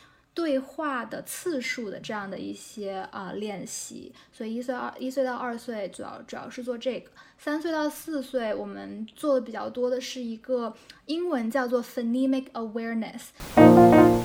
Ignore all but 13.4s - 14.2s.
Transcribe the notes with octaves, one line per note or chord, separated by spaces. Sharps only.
A#2 F3 A#3 D#4
F4
D#4
F4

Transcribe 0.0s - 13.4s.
对话的次数的这样的一些啊练习，所以一岁二一岁到二岁主要主要是做这个，三岁到四岁我们做的比较多的是一个 英文叫做 phonemic awareness，